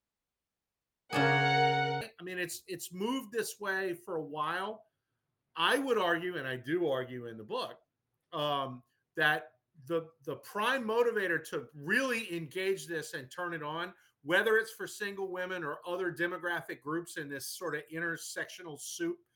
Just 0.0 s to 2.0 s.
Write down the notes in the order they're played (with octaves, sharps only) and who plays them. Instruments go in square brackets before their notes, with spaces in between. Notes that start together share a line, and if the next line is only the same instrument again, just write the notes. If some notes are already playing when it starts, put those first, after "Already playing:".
[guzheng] C#3 D4 G#4 [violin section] A#4 F#5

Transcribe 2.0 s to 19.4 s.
Yeah. I mean, it's it's moved this way for a while. I would argue, and I do argue in the book, um, that the the prime motivator to really engage this and turn it on, whether it's for single women or other demographic groups in this sort of intersectional soup